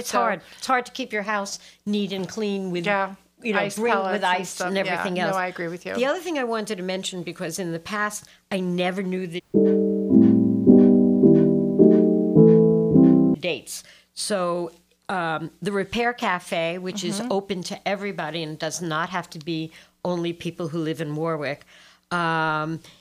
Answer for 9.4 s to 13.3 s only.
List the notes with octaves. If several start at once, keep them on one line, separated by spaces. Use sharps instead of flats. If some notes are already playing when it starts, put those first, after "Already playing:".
G3 D#4 A4
A2 G3 C4 E4
G3 B3 D#4 G4
D#3 G3 B3 E4 G4
F#3 A3 D#4 G4
E3 A3 E4 A4
E3 G3 C4 E4